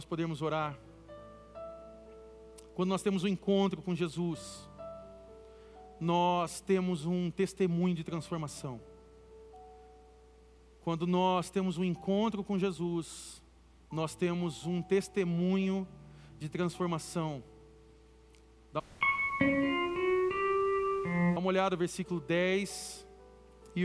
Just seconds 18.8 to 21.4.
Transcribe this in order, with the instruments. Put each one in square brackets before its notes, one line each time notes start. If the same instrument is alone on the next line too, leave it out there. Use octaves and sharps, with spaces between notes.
[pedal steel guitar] C#6
C#4
F4
F#4
G4
F3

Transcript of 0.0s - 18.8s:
podermos orar, quando nós temos um encontro com Jesus, nós temos um testemunho de transformação. Quando nós temos um encontro com Jesus, nós temos um testemunho de transformação. Dá